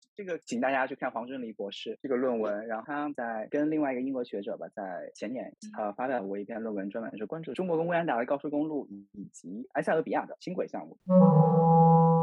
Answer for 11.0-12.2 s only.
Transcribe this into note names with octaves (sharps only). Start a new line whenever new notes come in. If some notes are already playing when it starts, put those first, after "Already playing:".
F#3
E3
D#3
E3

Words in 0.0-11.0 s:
这个请大家去看黄正黎博士这个论文，然后他在跟另外一个英国学者吧，在前年呃发表过一篇论文，专门是关注中国跟乌干达的高速公路以及埃塞俄比亚的轻轨项目。